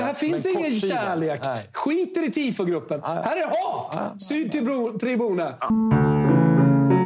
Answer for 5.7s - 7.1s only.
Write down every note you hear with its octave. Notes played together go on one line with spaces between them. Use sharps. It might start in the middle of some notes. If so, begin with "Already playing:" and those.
Already playing: A3
D2
C#3 E3
C#3
F#3